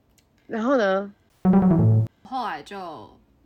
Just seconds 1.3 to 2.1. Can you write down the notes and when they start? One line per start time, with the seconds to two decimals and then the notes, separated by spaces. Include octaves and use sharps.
1.45 F#3
1.53 G3
1.62 F#3
1.71 E3
1.79 A2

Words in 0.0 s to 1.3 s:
然后呢？